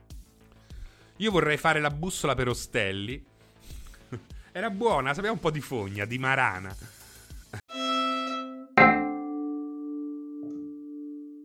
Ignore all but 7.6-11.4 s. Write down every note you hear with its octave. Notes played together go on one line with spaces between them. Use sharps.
C4 E5
A1 C4 D4 A4 F#5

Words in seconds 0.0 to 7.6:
Io vorrei fare la bussola per Ostelli. Era buona, sapeva un po' di fogna, di marana.